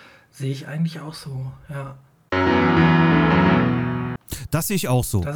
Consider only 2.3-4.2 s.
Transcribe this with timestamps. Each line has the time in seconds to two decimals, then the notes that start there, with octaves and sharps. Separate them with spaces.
2.32 F#2 F#3
2.46 E2 E3
2.61 E2 E3
2.76 E2 E3
3.11 D2 D3
3.30 F#2 F#3
3.46 A2
3.51 B2